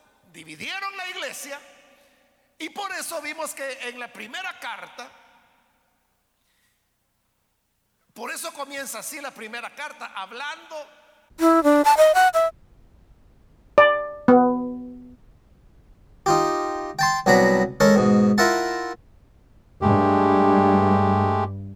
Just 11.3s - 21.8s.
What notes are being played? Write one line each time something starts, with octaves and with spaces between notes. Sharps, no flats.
E4
D4
A5
D#5
F#5
E5
D5
B3
D#4 F4 G4
G5 A5 C6
C2 F#3 B3 D4 A#5 B5
G#3 C#4 A4 A#4
G#2 B2
E4 F4 A#4 E5 F#5 A5
G2 G#3 A3 G4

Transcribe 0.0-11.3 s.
dividieron la iglesia y por eso vimos que en la primera carta, por eso comienza así la primera carta, hablando